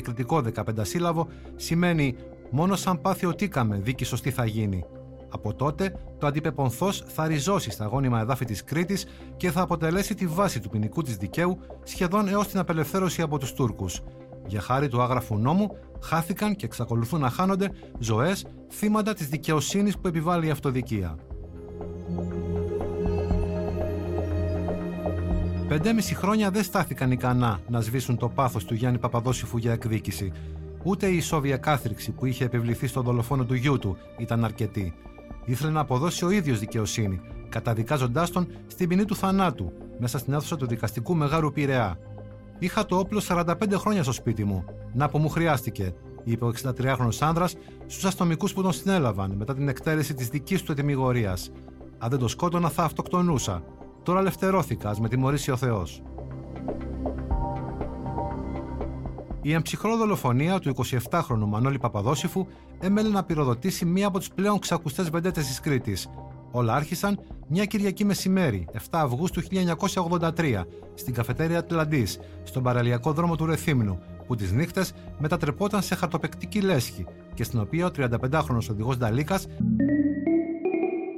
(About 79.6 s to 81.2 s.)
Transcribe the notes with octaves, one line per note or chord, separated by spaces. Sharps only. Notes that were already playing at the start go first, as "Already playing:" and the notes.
Already playing: E2 B2 F#3 A3
C#4
D4
E4
F#4
E4
F#4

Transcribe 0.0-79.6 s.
κριτικό 15 σύλλαβο σημαίνει «Μόνο σαν πάθει οτίκαμε δίκη σωστή θα γίνει». Από τότε, το αντίπεπονθό θα ριζώσει στα γόνιμα εδάφη της Κρήτης και θα αποτελέσει τη βάση του ποινικού της δικαίου σχεδόν έως την απελευθέρωση από τους Τούρκους. Για χάρη του άγραφου νόμου, χάθηκαν και εξακολουθούν να χάνονται ζωές θύματα της δικαιοσύνης που επιβάλλει η αυτοδικία. Πεντέμιση χρόνια δεν στάθηκαν ικανά να σβήσουν το πάθος του Γιάννη Παπαδόσιφου για εκδίκηση. Ούτε η ισόβια κάθριξη που είχε επιβληθεί στον δολοφόνο του γιού του ήταν αρκετή. Ήθελε να αποδώσει ο ίδιος δικαιοσύνη, καταδικάζοντάς τον στην ποινή του θανάτου, μέσα στην αίθουσα του δικαστικού Μεγάρου Πειραιά. Είχα το όπλο 45 χρόνια στο σπίτι μου. Να που μου χρειάστηκε, είπε ο 63χρονο άνδρας στους αστυνομικούς που τον συνέλαβαν μετά την εκτέλεση της δικής του ετοιμιγορίας. Αν δεν το σκότωνα, θα αυτοκτονούσα. Τώρα ελευθερώθηκα, με τιμωρήσει ο Θεός. Η εμψυχρό δολοφονία του 27χρονου Μανώλη Παπαδόσιφου έμελε να πυροδοτήσει μία από τις πλέον ξακουστές βεντέτες της Κρήτης, Όλα άρχισαν μια Κυριακή μεσημέρι, 7 Αυγούστου 1983, στην καφετέρια Ατλαντή, στον παραλιακό δρόμο του Ρεθύμνου, που τις νύχτες μετατρεπόταν σε χαρτοπεκτική λέσχη και στην οποία ο 35χρονο οδηγός Νταλίκας,